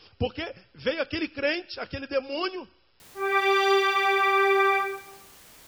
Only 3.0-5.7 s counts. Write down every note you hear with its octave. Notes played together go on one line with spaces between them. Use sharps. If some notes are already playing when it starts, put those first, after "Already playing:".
G4 D6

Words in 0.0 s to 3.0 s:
Porque veio aquele crente, aquele demônio,